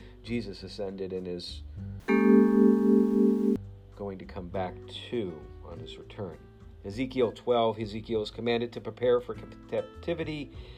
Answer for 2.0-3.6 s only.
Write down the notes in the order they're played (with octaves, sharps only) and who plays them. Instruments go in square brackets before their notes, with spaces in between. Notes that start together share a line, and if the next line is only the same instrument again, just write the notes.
[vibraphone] G#3 A#3 C#4 G4 A4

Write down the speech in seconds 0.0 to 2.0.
Jesus ascended and is